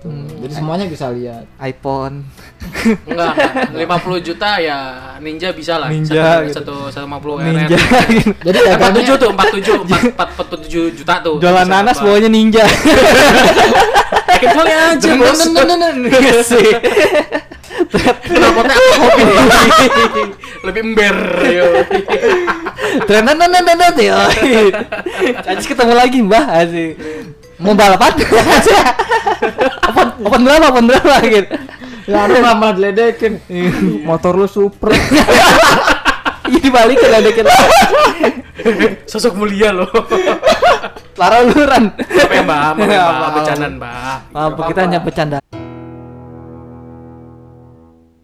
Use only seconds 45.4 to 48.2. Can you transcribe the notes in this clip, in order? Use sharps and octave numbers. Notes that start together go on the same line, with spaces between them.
E2 B2 D#4 E4